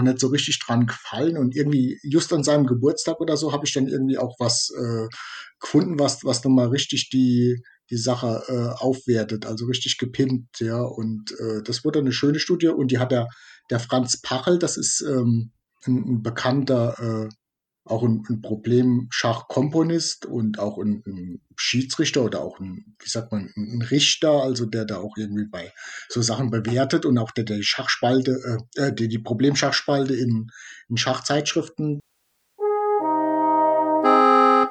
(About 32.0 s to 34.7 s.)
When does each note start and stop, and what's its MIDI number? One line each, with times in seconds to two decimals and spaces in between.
32.61 32.98 68
33.01 34.19 48
33.01 34.19 63
34.04 34.63 60
34.04 34.63 68